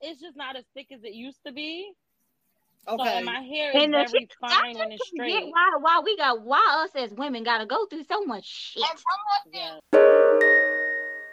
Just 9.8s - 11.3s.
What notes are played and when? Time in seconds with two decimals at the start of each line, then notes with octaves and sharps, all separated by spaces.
9.93 D#4 G#4 A#4 C5 C#5 D#5
10.41 A#6